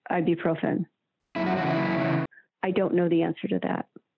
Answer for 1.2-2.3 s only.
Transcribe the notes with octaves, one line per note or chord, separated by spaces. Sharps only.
F#2 E4
F#4
C#3 E3 F#4
E4
F#2
C#3 E3